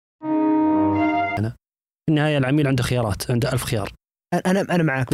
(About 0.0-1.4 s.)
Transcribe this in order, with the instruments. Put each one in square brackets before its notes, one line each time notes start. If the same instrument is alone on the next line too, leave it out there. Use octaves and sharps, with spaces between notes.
[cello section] C#3 [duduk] D#4
[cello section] G2
F5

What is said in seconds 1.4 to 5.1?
أنا. في النهايه العميل عنده خيارات عنده ألف خيار. أنا أنا معك.